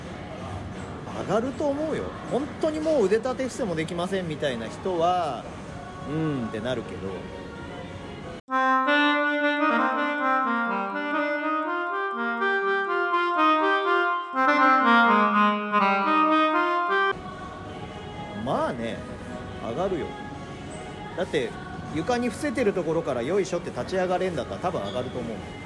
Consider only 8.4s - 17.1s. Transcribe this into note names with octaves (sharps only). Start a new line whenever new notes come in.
C4
D4
D4
D4
D#4
A#3
C4
D4
C4
A#3
G3
D4
D#4
D4
D#4
F4
G4
A#3
G4
G4
F4
F4
D#4
G4
F4
C4
D4
C4
A#3
G#3
G#3
G#3
G3
D#4
D#4
F4
G4